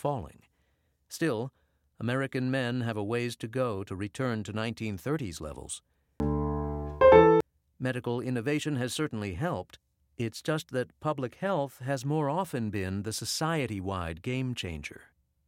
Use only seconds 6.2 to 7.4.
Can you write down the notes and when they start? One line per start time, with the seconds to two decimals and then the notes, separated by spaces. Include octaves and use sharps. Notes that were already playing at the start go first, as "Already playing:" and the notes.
Already playing: D2 D3
7.01 C5
7.12 E3 A4